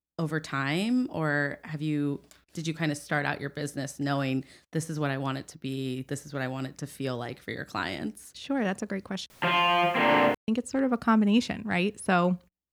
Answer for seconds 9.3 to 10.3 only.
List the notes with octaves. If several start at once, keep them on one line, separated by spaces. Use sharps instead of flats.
F3 F4
A#2 D3 A#3 C4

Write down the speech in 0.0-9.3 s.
over time or have you did you kind of start out your business knowing this is what I want it to be, this is what I want it to feel like for your clients? Sure, that's a great question.